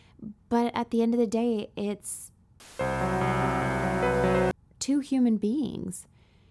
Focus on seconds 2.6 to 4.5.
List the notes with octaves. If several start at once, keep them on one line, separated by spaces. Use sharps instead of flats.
C2 C5
F#3
C2
C3
C2
F#3
C2 B4
F#3
C5